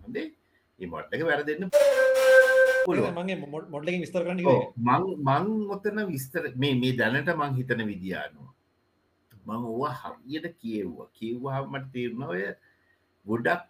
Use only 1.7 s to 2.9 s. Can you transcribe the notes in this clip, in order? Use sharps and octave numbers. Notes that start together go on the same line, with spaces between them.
D5
C#5
C5
C5
C5
C5